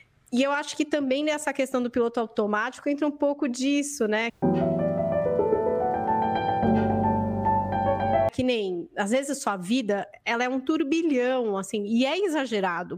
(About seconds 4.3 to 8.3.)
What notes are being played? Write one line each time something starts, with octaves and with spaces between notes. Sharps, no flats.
F#2 E3 G3 B3 G5
E5
D5
E5
D5
B4
A4
A4
B4
F#5
G5
A5
G5
G5
G5
G1 G2 F#3 A3 G5
G5
G5
A5
A5
G5
C#5
G5
E5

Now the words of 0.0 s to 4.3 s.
E eu acho que também nessa questão do piloto automático entra um pouco disso, né?